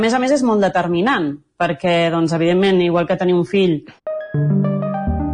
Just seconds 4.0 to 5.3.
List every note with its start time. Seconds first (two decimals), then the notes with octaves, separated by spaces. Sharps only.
4.07 D#5
4.21 G#6
4.34 D3
4.50 G3
4.64 D5
4.82 D#5
4.94 G5
5.07 D#2
5.20 D4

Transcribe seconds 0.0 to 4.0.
a més a més és molt determinant perquè, doncs, evidentment, igual que tenir un fill